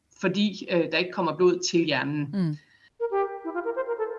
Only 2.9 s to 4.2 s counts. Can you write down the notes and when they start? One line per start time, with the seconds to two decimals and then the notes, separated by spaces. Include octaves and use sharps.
3.00 A#4
3.11 G4
3.44 E4
3.54 F4
3.65 A#4
3.76 C5
3.87 A#4
3.98 A4